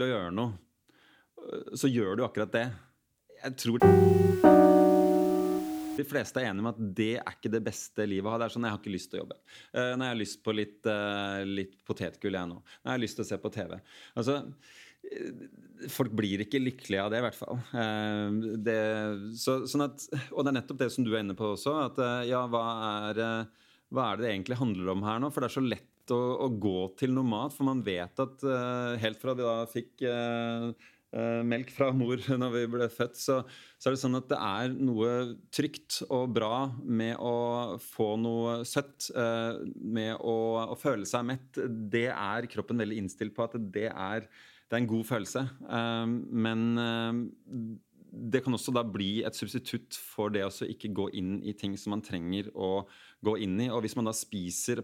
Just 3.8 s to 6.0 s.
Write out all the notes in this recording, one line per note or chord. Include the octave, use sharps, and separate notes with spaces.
G2 F3 F#4 G4
F#3 D4 D#4 F#5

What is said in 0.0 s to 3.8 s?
å gjøre noe, så gjør du akkurat det jeg tror